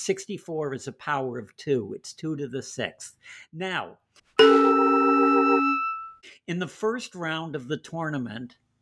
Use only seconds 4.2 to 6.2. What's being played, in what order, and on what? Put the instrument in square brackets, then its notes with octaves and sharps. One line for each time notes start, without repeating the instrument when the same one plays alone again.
[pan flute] C#4 [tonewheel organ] G4 A#4 [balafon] A4 [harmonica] E6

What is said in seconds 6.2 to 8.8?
in the first round of the tournament,